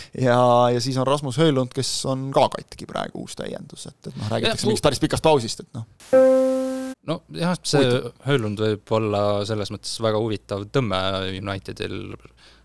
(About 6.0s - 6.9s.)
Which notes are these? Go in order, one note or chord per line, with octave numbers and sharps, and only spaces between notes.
C4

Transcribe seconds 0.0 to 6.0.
ja, ja siis on Rasmus Höölund, kes on ka katki praegu, uus täiendus, et, et noh, räägitakse mingist päris pikast pausist, et noh.